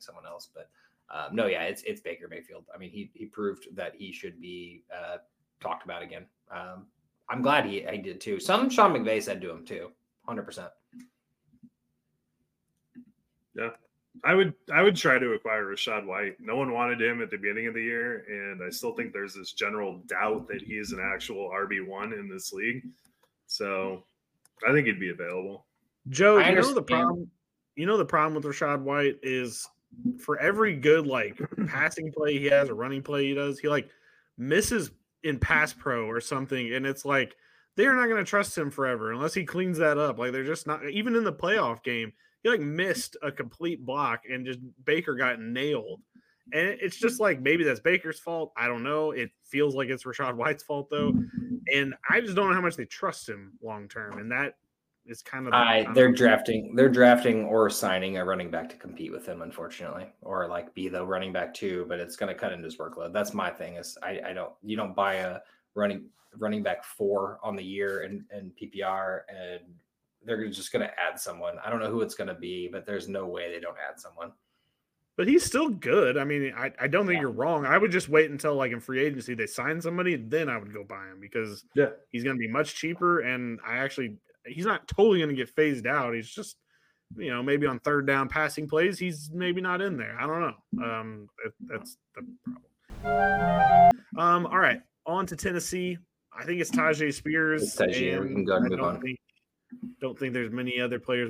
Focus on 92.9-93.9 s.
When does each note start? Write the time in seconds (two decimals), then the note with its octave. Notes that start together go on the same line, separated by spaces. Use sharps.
93.02 C#3 G3 F5
93.19 G5
93.36 C#3 F3 F5
93.48 D#5
93.58 G5
93.69 C3 F3 F5